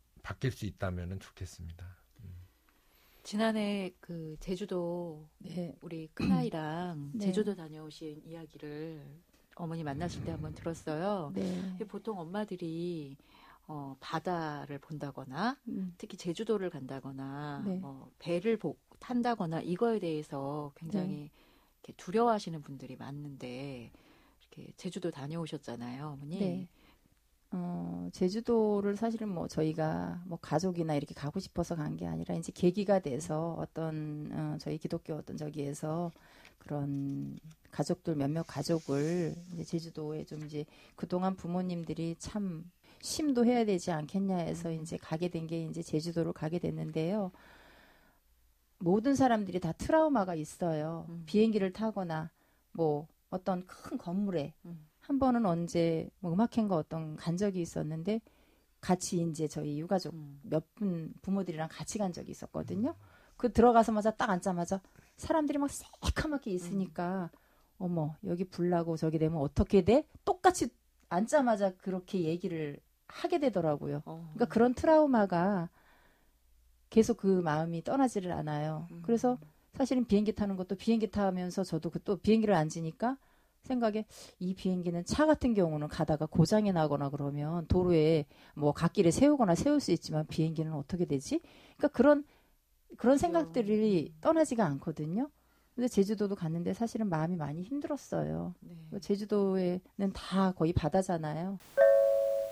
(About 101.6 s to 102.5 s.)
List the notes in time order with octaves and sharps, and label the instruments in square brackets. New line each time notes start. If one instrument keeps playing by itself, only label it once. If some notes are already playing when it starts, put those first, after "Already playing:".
[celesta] C#5 E5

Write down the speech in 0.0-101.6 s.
바뀔 수 있다면은 좋겠습니다. 지난해 그 제주도 네. 우리 큰아이랑 네. 제주도 다녀오신 이야기를 어머니 만났을 때 한번 들었어요. 네. 보통 엄마들이 어, 바다를 본다거나 음. 특히 제주도를 간다거나 네. 뭐 배를 보, 탄다거나 이거에 대해서 굉장히 이렇게 두려워하시는 분들이 많은데 이렇게 제주도 다녀오셨잖아요, 어머니. 네. 어, 제주도를 사실은 뭐 저희가 뭐 가족이나 이렇게 가고 싶어서 간 게 아니라 이제 계기가 돼서 어떤 어, 저희 기독교 어떤 저기에서 그런 가족들 몇몇 가족을 이제 제주도에 좀 이제 그동안 부모님들이 참 심도 해야 되지 않겠냐 해서 이제 가게 된 게 이제 제주도를 가게 됐는데요. 모든 사람들이 다 트라우마가 있어요. 음. 비행기를 타거나 뭐 어떤 큰 건물에 음. 한 번은 언제 뭐 음악회인가 어떤 간 적이 있었는데 같이 이제 저희 유가족 음. 몇분 부모들이랑 같이 간 적이 있었거든요. 그 들어가자마자 딱 앉자마자 사람들이 막 새카맣게 있으니까 어머 여기 불나고 저기 되면 어떻게 돼? 똑같이 앉자마자 그렇게 얘기를 하게 되더라고요. 어. 그러니까 그런 트라우마가 계속 그 마음이 떠나지를 않아요. 음. 그래서 사실은 비행기 타는 것도 비행기 타면서 저도 그 또 비행기를 앉으니까 생각에 이 비행기는 차 같은 경우는 가다가 고장이 나거나 그러면 도로에 뭐 갓길에 세우거나 세울 수 있지만 비행기는 어떻게 되지? 그러니까 그런 그런 생각들이 떠나지가 않거든요. 근데 제주도도 갔는데 사실은 마음이 많이 힘들었어요. 네. 제주도에는 다 거의 바다잖아요.